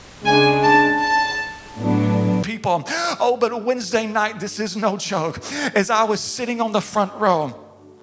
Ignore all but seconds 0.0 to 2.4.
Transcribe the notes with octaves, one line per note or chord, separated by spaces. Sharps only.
C#3 G#3 D4 G#5
A5
A5
A2 F#3 B3 D4